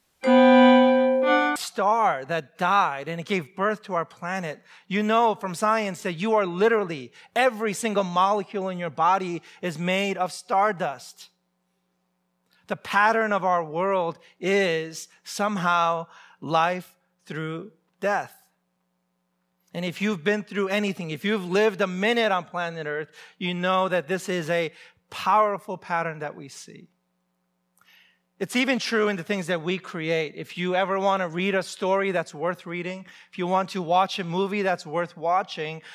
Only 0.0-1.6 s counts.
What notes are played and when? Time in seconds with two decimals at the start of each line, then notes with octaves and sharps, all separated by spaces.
0.24 B3 C5 G5
1.23 D4 F#5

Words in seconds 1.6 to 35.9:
star that died and it gave birth to our planet. You know from science that you are literally, every single molecule in your body is made of stardust. The pattern of our world is somehow life through death. And if you've been through anything, if you've lived a minute on planet Earth, you know that this is a powerful pattern that we see. It's even true in the things that we create. If you ever want to read a story that's worth reading, if you want to watch a movie that's worth watching,